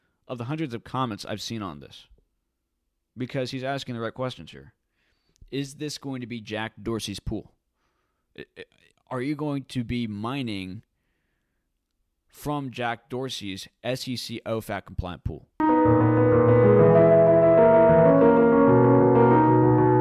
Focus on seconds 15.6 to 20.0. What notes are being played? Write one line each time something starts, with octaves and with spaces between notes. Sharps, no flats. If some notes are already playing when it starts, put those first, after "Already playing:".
Already playing: D#4
B3
A#2
B3
B3
A#2
B3
G#3
E3
E4
E4
E4
E4
A#3
E4
E3
C#4
A#3
A#3
C#4
B2
C#4
B2
A#3
D#4
B2
B2
B2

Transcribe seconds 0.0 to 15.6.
of the hundreds of comments I've seen on this because he's asking the right questions here. Is this going to be Jack Dorsey's pool? Are you going to be mining from Jack Dorsey's SEC OFAC compliant pool?